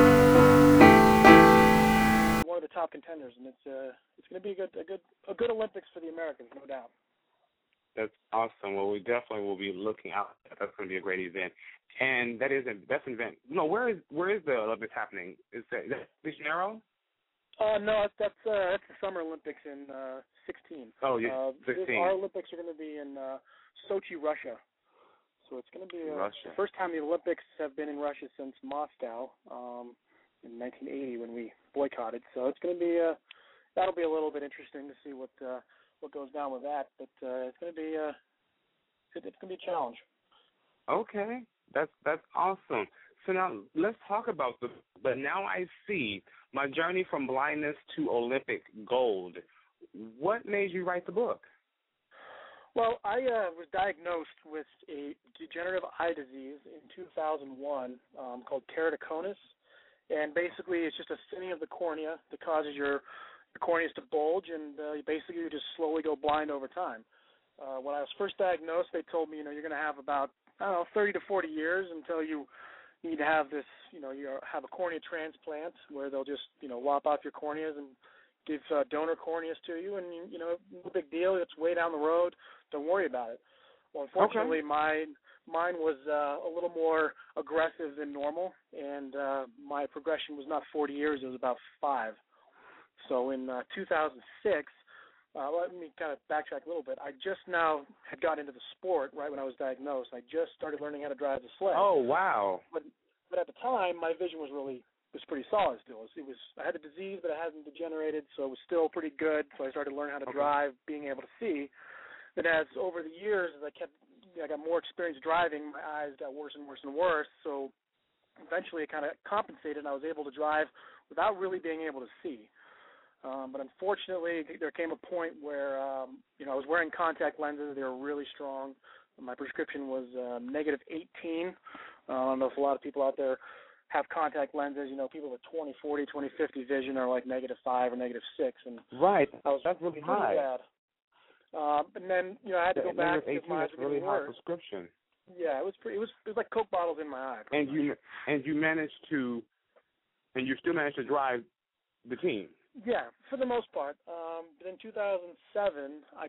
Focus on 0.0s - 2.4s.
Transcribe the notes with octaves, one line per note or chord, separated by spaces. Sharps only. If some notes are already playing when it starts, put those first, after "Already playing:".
Already playing: G2 D3 B3
G2 D3 B3
E3 A3 G4
E3 A3 G4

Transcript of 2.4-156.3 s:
one of the top contenders, and it's uh, it's going to be a good a good a good Olympics for the Americans, no doubt. That's awesome. Well, we definitely will be looking out. That's going to be a great event, and that is a that's an event. No, where is where is the Olympics happening? Is that, is that Rio de Janeiro? Uh, no, that's uh, that's the Summer Olympics in uh, 16. Oh, yeah, uh, 16. Our Olympics are going to be in uh, Sochi, Russia. So it's going to be uh, Russia. the first time the Olympics have been in Russia since Moscow um, in 1980 when we boycotted. So it's going to be a that'll be a little bit interesting to see what uh, what goes down with that. But uh, it's going to be uh, it, it's going to be a challenge. Okay, that's that's awesome. So now let's talk about the. But now I see my journey from blindness to Olympic gold. What made you write the book? Well, I uh, was diagnosed with a degenerative eye disease in 2001 um, called keratoconus, and basically it's just a thinning of the cornea that causes your your corneas to bulge, and uh, basically you just slowly go blind over time. Uh, when I was first diagnosed, they told me, you know, you're going to have about I don't know 30 to 40 years until you need to have this, you know, you have a cornea transplant where they'll just, you know, lop off your corneas and give uh, donor corneas to you, and you know, no big deal. It's way down the road. Don't worry about it. Well, unfortunately, Okay. mine mine was uh, a little more aggressive than normal, and uh, my progression was not 40 years; it was about five. So in uh, 2006, uh, let me kind of backtrack a little bit. I just now had got into the sport right when I was diagnosed. I just started learning how to drive the sled Oh wow! but but at the time my vision was really was pretty solid still. It was, it was I had a disease but it hadn't degenerated, so it was still pretty good. So I started learning how to Okay. drive, being able to see. Then as over the years, as I kept I got more experience driving, my eyes got worse and worse and worse. So eventually, it kind of compensated, and I was able to drive without really being able to see. Um, but unfortunately, there came a point where um, you know I was wearing contact lenses. They were really strong. My prescription was um, negative 18. Uh, I don't know if a lot of people out there have contact lenses. You know, people with 20, 40, 20, 50 vision are like negative five or negative six, and Right, I was that's really high. bad. Um, and then you know I had to go back because my eyes really high prescription. Yeah, it was pretty. It was it was like Coke bottles in my eye. And you and you managed to, and you still managed to drive the team. Yeah, for the most part. Um, but in 2007, I